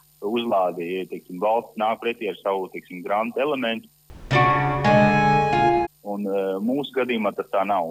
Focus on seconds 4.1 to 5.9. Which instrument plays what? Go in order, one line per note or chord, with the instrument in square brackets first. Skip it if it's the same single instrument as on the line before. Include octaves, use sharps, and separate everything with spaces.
[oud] C#3 D4 F#4
[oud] D3 G#3 [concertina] G#5
[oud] F4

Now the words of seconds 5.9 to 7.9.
Un, uh, mūsu gadījumā tas tā nav.